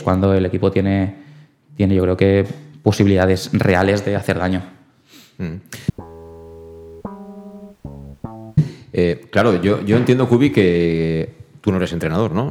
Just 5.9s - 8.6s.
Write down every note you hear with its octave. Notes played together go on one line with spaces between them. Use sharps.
E2
G3 G#3
C#2
A2